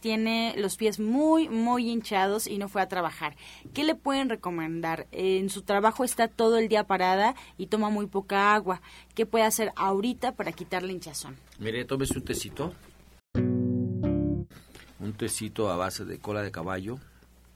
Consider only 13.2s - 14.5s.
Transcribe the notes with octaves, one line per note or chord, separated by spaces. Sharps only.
G#2 B2 F#3 B3
C#2 G#2 F3 D4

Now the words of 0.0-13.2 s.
tiene los pies muy, muy hinchados y no fue a trabajar. ¿Qué le pueden recomendar? En su trabajo está todo el día parada y toma muy poca agua. ¿Qué puede hacer ahorita para quitarle hinchazón? Mire, tómese un tecito,